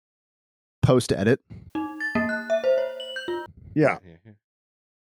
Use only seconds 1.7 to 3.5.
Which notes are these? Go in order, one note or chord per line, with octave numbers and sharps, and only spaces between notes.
D#4
A6
A#3
F#6
E5
C5
C#5
F#7
G6
F4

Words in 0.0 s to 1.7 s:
Post edit.